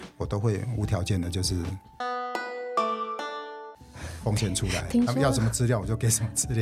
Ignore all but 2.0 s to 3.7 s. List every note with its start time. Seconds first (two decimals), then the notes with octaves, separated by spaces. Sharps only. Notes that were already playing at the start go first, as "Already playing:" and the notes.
Already playing: B3
2.35 B4
2.77 A3 D6
3.19 D4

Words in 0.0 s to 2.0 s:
我都会无条件的，就是